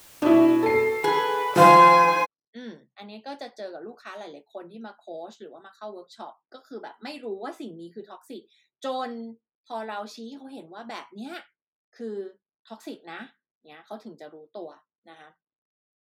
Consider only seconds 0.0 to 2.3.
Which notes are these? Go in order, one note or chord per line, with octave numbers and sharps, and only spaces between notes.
B2 D4 E4
A4 C7
G#4 B4
D#3 F3 C5 F5 G#5